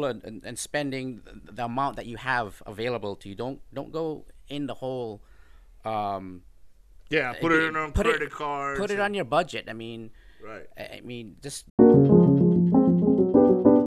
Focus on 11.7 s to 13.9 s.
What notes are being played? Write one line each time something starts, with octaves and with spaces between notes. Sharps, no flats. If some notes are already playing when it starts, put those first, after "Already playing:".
A#3 D4 F#4 A#4
C#3
F3 G#3
C#3
F3 G#3
F3
G#3 C4
F3
G#3
C4
F#3
B3 D4 G4 B4
F#3
B3 D4 G4 B4